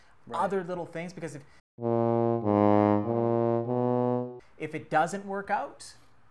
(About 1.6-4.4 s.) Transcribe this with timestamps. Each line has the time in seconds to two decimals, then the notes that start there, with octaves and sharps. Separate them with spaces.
1.81 A#2
2.43 G#2
3.05 A#2
3.67 B2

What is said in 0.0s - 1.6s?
Right. other little things, because if